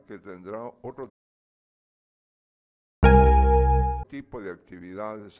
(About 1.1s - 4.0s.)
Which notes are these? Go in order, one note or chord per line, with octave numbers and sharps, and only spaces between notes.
C2 A#4 G#5